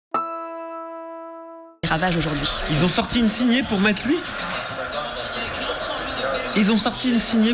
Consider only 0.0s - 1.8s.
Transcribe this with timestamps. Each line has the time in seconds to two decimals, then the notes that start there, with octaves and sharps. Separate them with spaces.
0.14 E4 E6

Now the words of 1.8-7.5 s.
ravages aujourd'hui. Ils ont sorti une signée pour mettre lui Ils ont sorti une signée